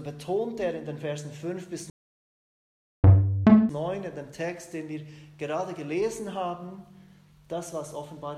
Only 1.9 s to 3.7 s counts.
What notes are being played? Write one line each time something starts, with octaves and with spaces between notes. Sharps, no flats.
G2
A3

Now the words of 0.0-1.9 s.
betont er in den Versen 5 bis